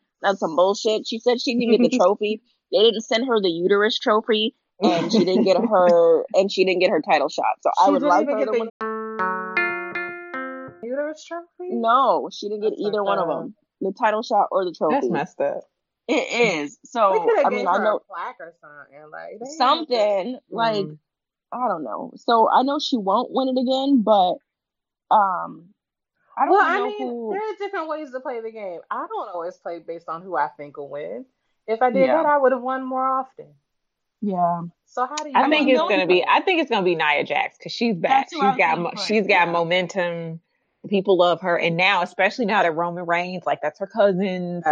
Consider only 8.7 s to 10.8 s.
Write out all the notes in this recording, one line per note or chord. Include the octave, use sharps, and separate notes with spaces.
A3
F#3
F4
F4
C4